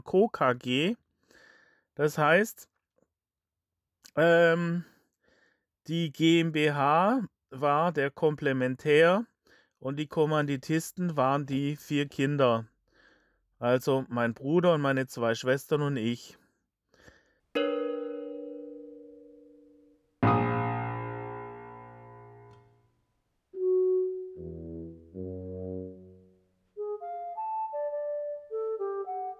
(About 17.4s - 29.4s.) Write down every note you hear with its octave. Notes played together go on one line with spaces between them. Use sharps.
D4 A#4 B4 C#5
A#1 D#6
F#4
E2
F#2
G#4
F5
A5
D5
D5
A4
G4
F#5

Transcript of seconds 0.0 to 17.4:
Co. KG. Das heißt, ähm, die GmbH war der Komplementär und die Kommanditisten waren die vier Kinder. Also mein Bruder und meine zwei Schwestern und ich.